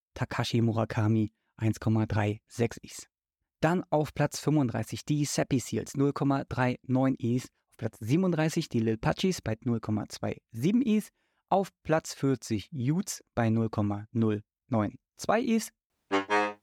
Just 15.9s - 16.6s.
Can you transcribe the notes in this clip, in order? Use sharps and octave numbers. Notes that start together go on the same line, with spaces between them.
G2
G#2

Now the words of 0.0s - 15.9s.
Takashi Murakami 1,36 Is. Dann auf Platz 35 die Seppi Seals 0,39 Is. Platz 37 die Lil Pachis bei 0,27 Is. Auf Platz 40 Utes bei 0,092 Is.